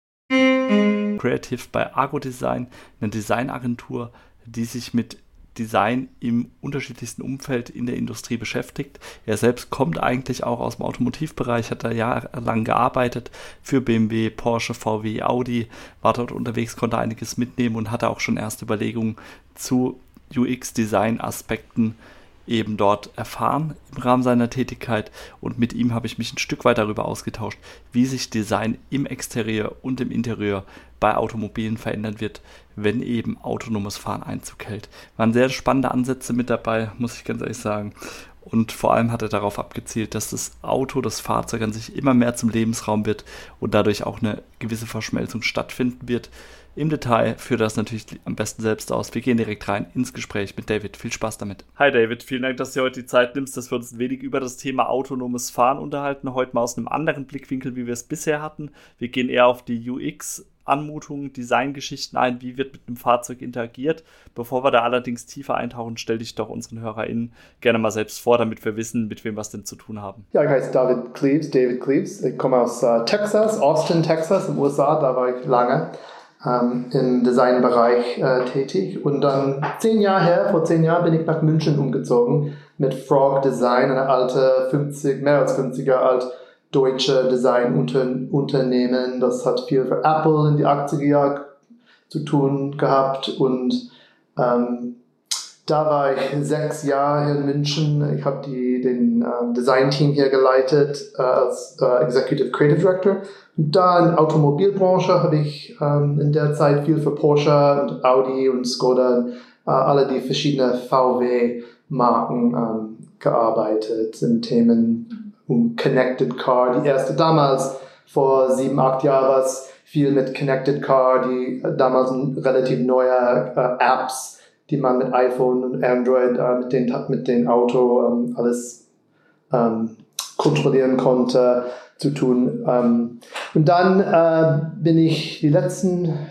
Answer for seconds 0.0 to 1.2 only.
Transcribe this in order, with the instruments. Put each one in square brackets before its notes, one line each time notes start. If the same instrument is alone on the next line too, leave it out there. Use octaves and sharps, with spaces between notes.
[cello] C4
G#3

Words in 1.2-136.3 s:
Creative bei Argo Design, eine Designagentur, die sich mit Design im unterschiedlichsten Umfeld in der Industrie beschäftigt. Er selbst kommt eigentlich auch aus dem Automotivbereich, hat da jahrelang gearbeitet für BMW, Porsche, VW, Audi, war dort unterwegs, konnte einiges mitnehmen und hatte auch schon erste Überlegungen zu UX-Design-Aspekten eben dort erfahren im Rahmen seiner Tätigkeit und mit ihm habe ich mich ein Stück weit darüber ausgetauscht, wie sich Design im Exterieur und im Interieur bei Automobilen verändern wird, wenn eben autonomes Fahren Einzug hält. Waren sehr spannende Ansätze mit dabei, muss ich ganz ehrlich sagen. Und vor allem hat er darauf abgezielt, dass das Auto, das Fahrzeug an sich immer mehr zum Lebensraum wird und dadurch auch eine gewisse Verschmelzung stattfinden wird im Detail führt das natürlich am besten selbst aus. Wir gehen direkt rein ins Gespräch mit David. Viel Spaß damit. Hi David, vielen Dank, dass du heute die Zeit nimmst, dass wir uns ein wenig über das Thema autonomes Fahren unterhalten. Heute mal aus einem anderen Blickwinkel, wie wir es bisher hatten. Wir gehen eher auf die UX Anmutungen, Designgeschichten ein, wie wird mit einem Fahrzeug interagiert. Bevor wir da allerdings tiefer eintauchen, stell dich doch unseren HörerInnen gerne mal selbst vor, damit wir wissen, mit wem wir es denn zu tun haben. Ja, ich heiße David Cleaves, David Cleaves. Ich komme aus uh, Texas, Austin, Texas, in den USA, da war ich lange ähm, im Designbereich äh, tätig. Und dann zehn Jahre her, vor zehn Jahren bin ich nach München umgezogen mit Frog Design, eine alte 50, mehr als 50 Jahre alt deutsche Designunternehmen. Das hat viel für Apple in die 80er Jahre zu tun gehabt und ähm, da war ich sechs Jahre in München. Ich habe den äh, Design-Team hier geleitet äh, als äh, Executive Creative Director da in der Automobilbranche habe ich ähm, in der Zeit viel für Porsche und Audi und Skoda, äh, alle die verschiedenen VW-Marken ähm, gearbeitet in Themen um Connected Car. Die erste damals, vor sieben, acht Jahren, war viel mit Connected Car, die äh, damals relativ neue äh, Apps, die man mit iPhone und Android äh, mit, den, mit den Auto ähm, alles ähm, kontrollieren konnte zu tun. Ähm, und dann äh, bin ich die letzten